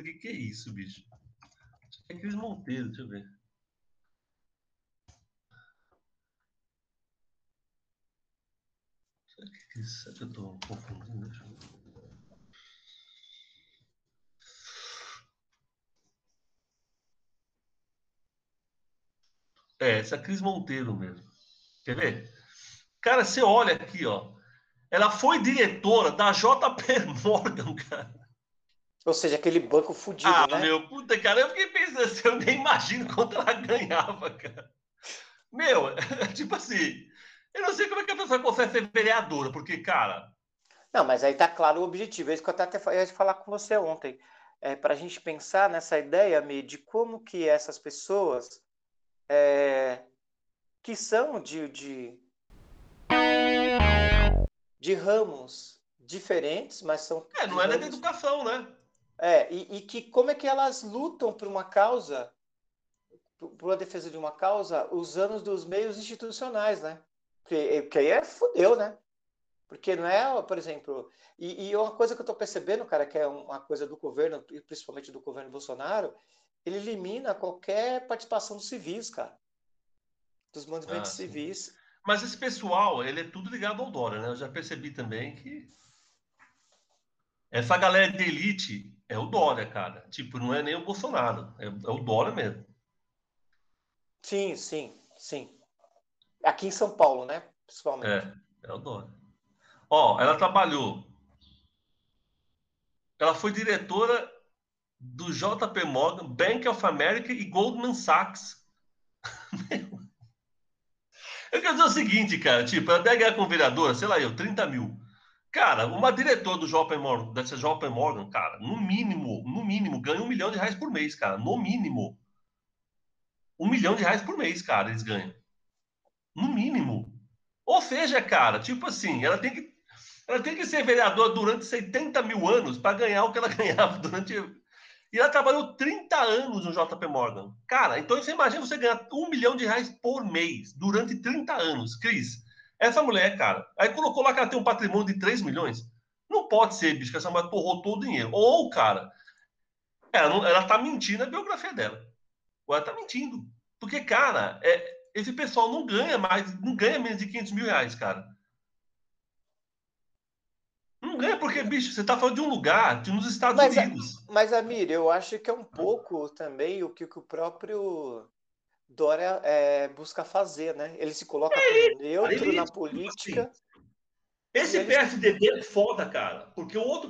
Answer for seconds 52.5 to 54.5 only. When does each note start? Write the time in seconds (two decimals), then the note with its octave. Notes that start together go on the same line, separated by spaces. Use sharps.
53.11 B3 D#4
53.80 D#2 G#3
54.12 F#1